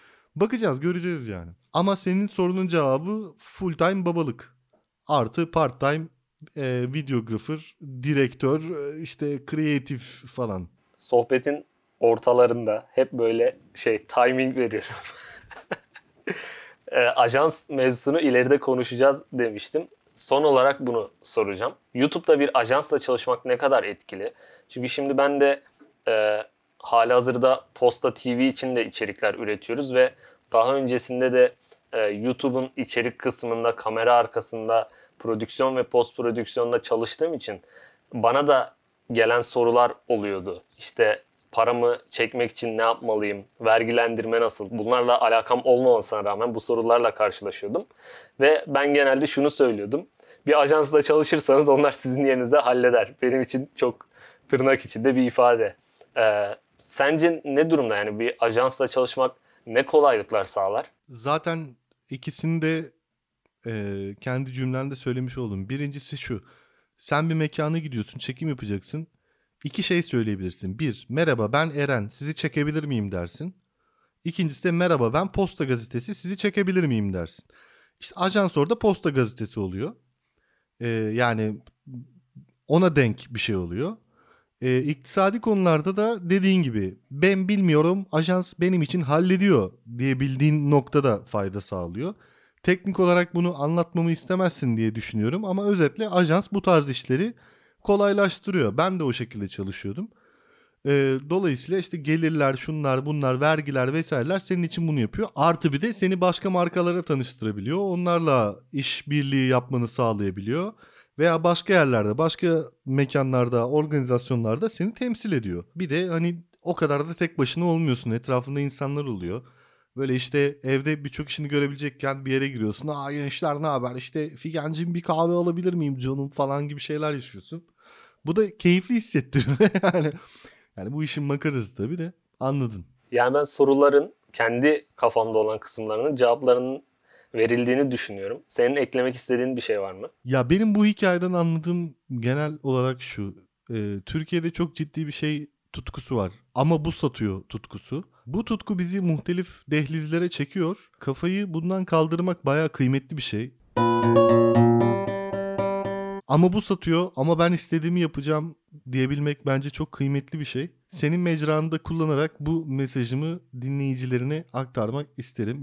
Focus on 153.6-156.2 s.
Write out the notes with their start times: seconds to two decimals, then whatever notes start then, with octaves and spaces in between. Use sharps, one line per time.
153.76 A#2 B4
154.03 A#2
154.16 C#5
154.29 A#2
154.55 A#2
154.80 G3
155.07 G3
155.33 G3
155.58 G3
155.85 G3